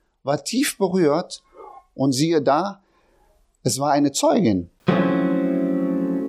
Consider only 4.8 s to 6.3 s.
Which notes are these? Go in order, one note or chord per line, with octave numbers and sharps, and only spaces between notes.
F3 F#3 A3 C4 C#4 E4